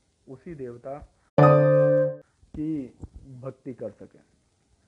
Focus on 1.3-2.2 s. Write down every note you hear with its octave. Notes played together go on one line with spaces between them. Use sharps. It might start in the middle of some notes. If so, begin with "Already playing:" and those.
D3 C5 D5 D#6